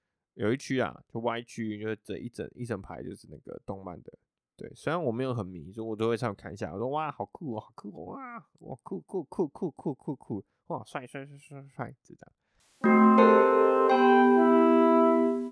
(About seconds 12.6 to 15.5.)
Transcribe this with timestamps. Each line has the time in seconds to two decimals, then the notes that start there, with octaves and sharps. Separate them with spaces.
12.84 A3 C4 F#4
13.18 G4 A4 A#4 C5 D#5 A5
13.90 B3 G4 G5 C6
14.36 E4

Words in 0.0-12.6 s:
有一区啊，就 Y 区，就是这一整一整排就是那个动漫的。对，虽然我没有很迷，所以我都会上去看一下。我说哇，好酷哦，好酷哦，哇，哇，酷酷酷酷酷酷酷，哇，帅帅帅帅帅，知道？